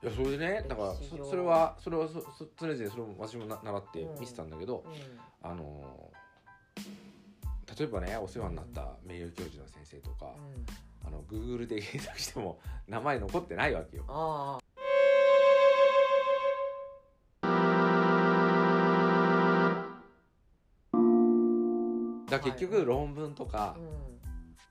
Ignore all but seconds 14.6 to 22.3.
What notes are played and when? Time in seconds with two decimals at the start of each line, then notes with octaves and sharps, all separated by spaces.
14.82 C5 C#5
17.43 F3 G3 B3 E4 G4 A#4
20.94 A#3 B3 D4 E4 F4 D6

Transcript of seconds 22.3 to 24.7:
だから結局論文とか、うん。